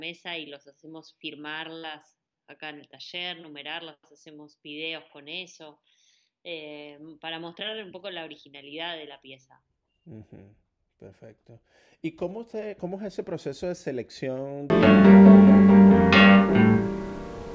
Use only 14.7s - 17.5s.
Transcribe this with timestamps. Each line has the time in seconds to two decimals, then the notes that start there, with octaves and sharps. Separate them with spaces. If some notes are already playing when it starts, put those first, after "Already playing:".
Already playing: E3 F3 G3 A3
14.83 G2 A3 C#4
15.04 G3 A#3
15.25 A3 C#4
15.47 A3 C#4
15.69 G3 A#3
15.90 F2 G3 A#3
16.12 G2 C#4
16.19 G3 A#3
16.48 E3 G3
16.55 A2